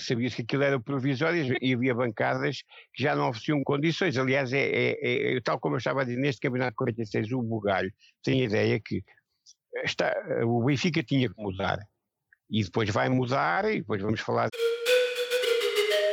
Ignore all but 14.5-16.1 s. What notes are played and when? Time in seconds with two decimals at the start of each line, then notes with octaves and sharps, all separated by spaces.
14.53 B4
14.57 A#4
14.86 B4
15.16 B4
15.31 B4
15.43 G#4
15.46 A#4
15.61 G#4
15.76 G#4
15.90 D#5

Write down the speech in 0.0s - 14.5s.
sabia-se que aquilo era provisório e havia bancadas que já não ofereciam condições. Aliás, é, é, é tal como eu estava a dizer, neste campeonato de 46, o Bugalho tem a ideia que está, o Benfica tinha que mudar e depois vai mudar, e depois vamos falar